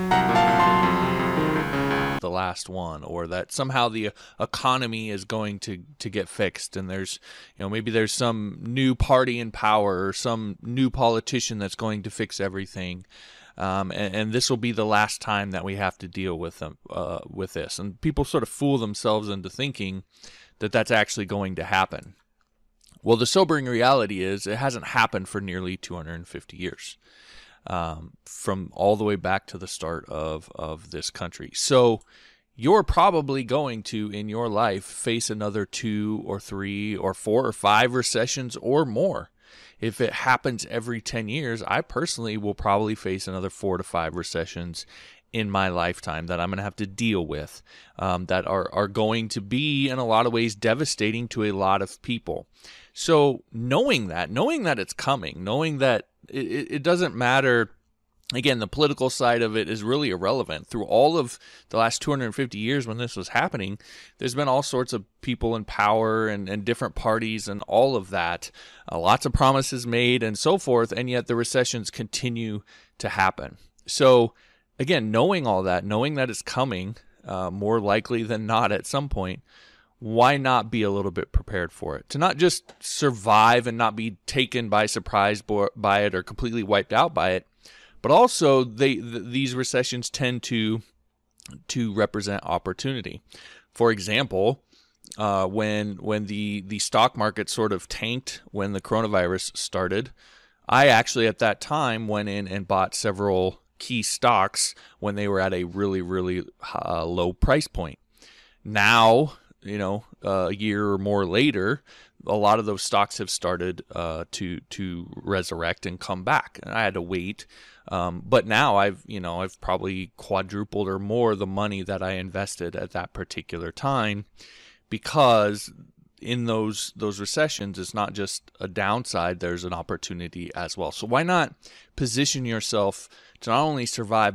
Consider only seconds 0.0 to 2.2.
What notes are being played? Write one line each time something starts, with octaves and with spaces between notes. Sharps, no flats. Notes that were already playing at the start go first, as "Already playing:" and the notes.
Already playing: F#3
C2 F#5 A#5
A#2
F5 A5
C2
A5 C6
F#3
F2
C3
F2
D#3
C#2
C#3
C#2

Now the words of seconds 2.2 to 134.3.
the last one, or that somehow the economy is going to, to get fixed, and there's, you know, maybe there's some new party in power or some new politician that's going to fix everything. Um, and, and, this will be the last time that we have to deal with them uh, with this. And people sort of fool themselves into thinking that that's actually going to happen. Well, the sobering reality is it hasn't happened for nearly 250 years, um, from all the way back to the start of, of this country. So you're probably going to, in your life, face another two or three or four or five recessions or more. If it happens every 10 years, I personally will probably face another four to five recessions in my lifetime that I'm going to have to deal with um, that are, are going to be, in a lot of ways, devastating to a lot of people. So, knowing that, knowing that it's coming, knowing that it, it doesn't matter again, the political side of it is really irrelevant. Through all of the last 250 years when this was happening, there's been all sorts of people in power and, and different parties and all of that. Uh, lots of promises made and so forth, and yet the recessions continue to happen. So, again, knowing all that, knowing that it's coming uh, more likely than not at some point, why not be a little bit prepared for it? To not just survive and not be taken by surprise by it or completely wiped out by it, but also they th- these recessions tend to to represent opportunity. For example, uh, when when the the stock market sort of tanked when the coronavirus started, I actually at that time went in and bought several key stocks when they were at a really, really uh, low price point. Now, you know, uh, a year or more later, a lot of those stocks have started uh, to to resurrect and come back. And I had to wait, um, but now I've you know I've probably quadrupled or more the money that I invested at that particular time because in those those recessions it's not just a downside there's an opportunity as well. So why not position yourself to not only survive